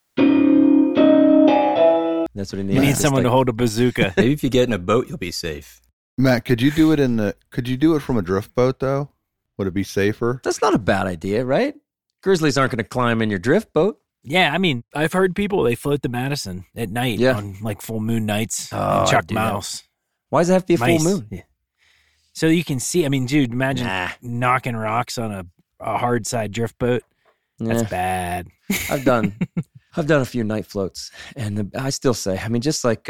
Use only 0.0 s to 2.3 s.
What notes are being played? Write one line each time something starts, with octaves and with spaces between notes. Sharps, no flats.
C#4 D#4 F4 C5
C#4 D#4 F#4 D5 D#5
C5 D5 F#5 G#5
E4 B4 E5